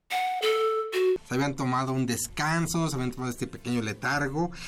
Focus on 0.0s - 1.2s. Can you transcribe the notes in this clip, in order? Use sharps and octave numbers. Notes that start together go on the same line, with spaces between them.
F#5
A4
F#4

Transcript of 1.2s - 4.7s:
Se habían tomado un descanso, se habían tomado este pequeño letargo.